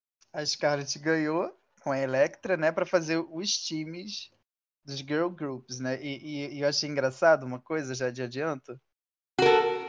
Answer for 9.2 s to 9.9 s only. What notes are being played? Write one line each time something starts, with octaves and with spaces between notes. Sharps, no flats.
F#4 A4 A#4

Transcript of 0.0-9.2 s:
a Scarlett ganhou com a Electra, né, pra fazer os times dos girl groups, né? E, e- e eu achei engraçado uma coisa, já de adianto,